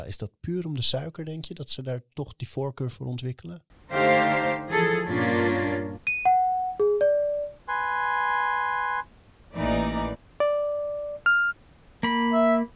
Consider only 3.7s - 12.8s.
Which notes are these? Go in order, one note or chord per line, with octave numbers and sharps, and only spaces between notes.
D3 A3 D#4 G4 C5 F5
E3 F3 G#4 A4
G2 A#2 A#3 C#4 D4 F4
D#7
F#5
G#4
D5
B4 G#5 C6
A1 E3 A#3 D#4 D5
D5
F6
A#3 B5
E5